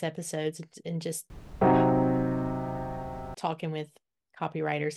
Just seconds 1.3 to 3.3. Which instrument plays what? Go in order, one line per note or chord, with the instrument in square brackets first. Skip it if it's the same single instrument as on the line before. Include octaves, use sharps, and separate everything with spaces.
[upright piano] C3 F#3 C4 D#4 F#4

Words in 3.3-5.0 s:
talking with copywriters